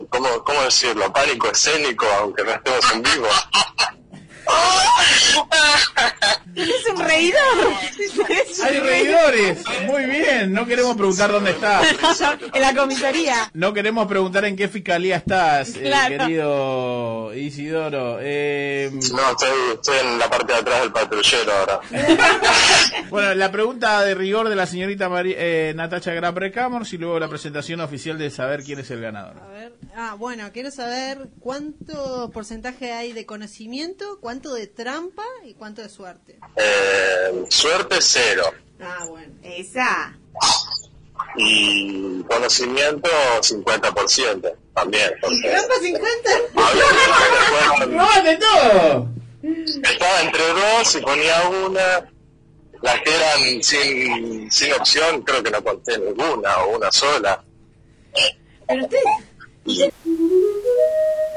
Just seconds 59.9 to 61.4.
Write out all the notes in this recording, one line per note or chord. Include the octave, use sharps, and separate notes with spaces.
E4
E4
F#4
G#4
B4
D#5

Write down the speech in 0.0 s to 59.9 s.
¿cómo, cómo decirlo? Pánico escénico, aunque no estemos en vivo. Es un reidor. Un ¡Hay reidores! Muy bien, no queremos preguntar dónde estás. en la comisaría. No queremos preguntar en qué fiscalía estás, eh, Claro. querido Isidoro. Eh, No, estoy, estoy en la parte de atrás del patrullero ahora. bueno, la pregunta de rigor de la señorita Mari- eh, Natacha y luego la presentación oficial de saber quién es el ganador. A ver, ah, bueno, quiero saber cuánto porcentaje hay de conocimiento, cuánto de trampa y cuánto de suerte. Eh, suerte cero. Ah, bueno. Esa. Y conocimiento 50% también. Porque ¿Trampa 50? había gente que fueron- ¡No, de todo! estaba entre dos y ponía una. Las que eran sin, sin opción, creo que no conté ninguna o una sola. Pero usted, usted